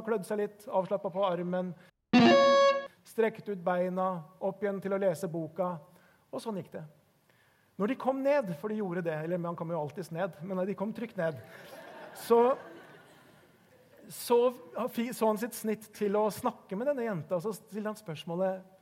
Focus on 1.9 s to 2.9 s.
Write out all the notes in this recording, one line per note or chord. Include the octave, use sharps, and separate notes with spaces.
B3
A#3
F4
C#5